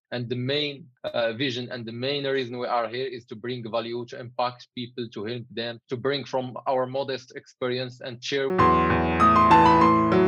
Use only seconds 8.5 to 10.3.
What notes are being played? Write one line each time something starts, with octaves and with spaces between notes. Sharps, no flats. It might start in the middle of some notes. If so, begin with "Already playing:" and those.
Already playing: F#3
E2 C6
E2
A2 D#6
C6
E3 A5
B5
A2 C6
F#3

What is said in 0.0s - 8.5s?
And the main uh, vision and the main reason we are here is to bring value to impact people to help them to bring from our modest experience and share